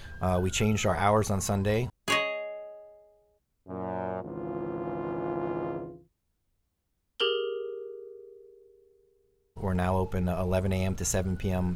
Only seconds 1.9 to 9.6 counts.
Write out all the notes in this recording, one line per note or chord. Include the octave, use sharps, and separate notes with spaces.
G#4 C#5 D#5
F#2 A#2
G#1 C#2 E3 F4
G4 G#4 A#4 F#7 G7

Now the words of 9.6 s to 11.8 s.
We're now open uh, 11 a.m. to 7 p.m.